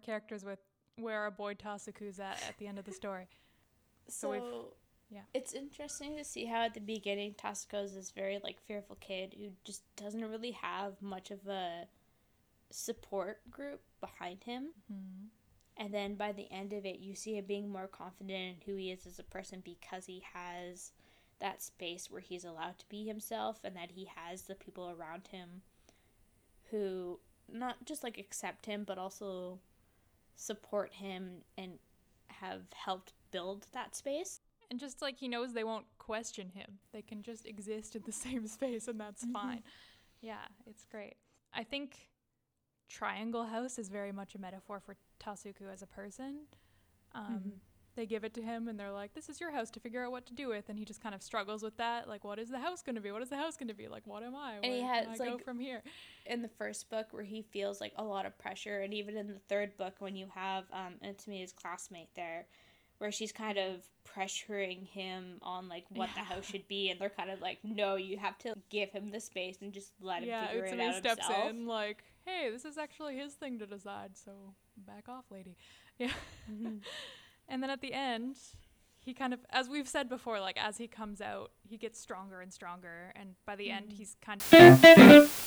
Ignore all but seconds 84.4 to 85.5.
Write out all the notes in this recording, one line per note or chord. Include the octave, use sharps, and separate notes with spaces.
E4
C3 F4
E4
G3 A#3 C4
D4